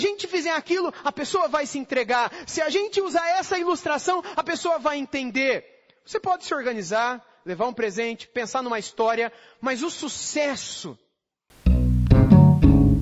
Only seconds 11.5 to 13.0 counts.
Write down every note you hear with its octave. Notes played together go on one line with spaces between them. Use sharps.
B1
E1 A1 G#2 C3
G2 D3 F#3 A3
G1 D2 G#2 C#4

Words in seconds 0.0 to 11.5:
gente fizer aquilo, a pessoa vai se entregar. Se a gente usar essa ilustração, a pessoa vai entender. Você pode se organizar, levar um presente, pensar numa história, mas o sucesso,